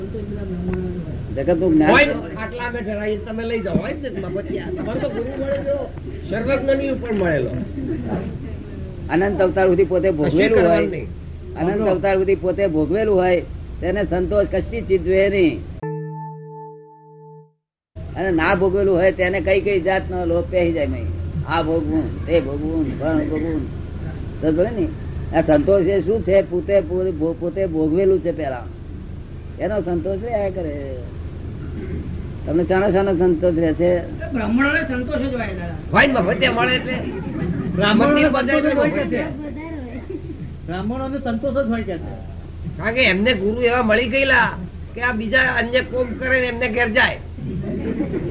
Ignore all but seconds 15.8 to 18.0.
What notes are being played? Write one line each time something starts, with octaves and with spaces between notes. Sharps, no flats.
D#3 A4 A5